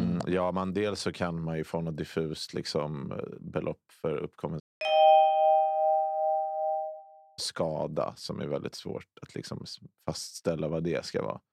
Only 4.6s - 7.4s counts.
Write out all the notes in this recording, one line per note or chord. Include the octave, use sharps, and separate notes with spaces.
D#5 G5